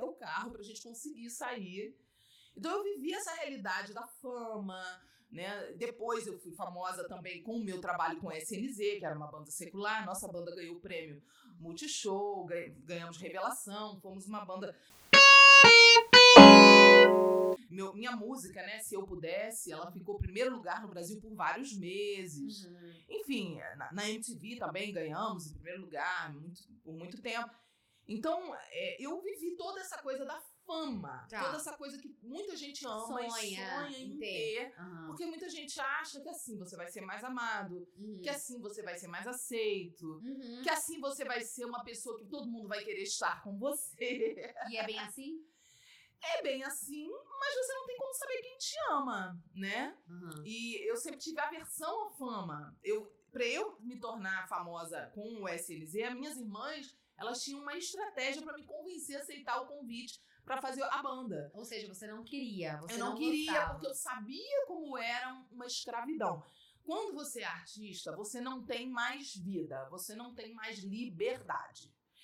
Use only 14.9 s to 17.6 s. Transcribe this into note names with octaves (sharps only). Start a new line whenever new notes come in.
C#5
A#4
B4
F#3 G#3 C#4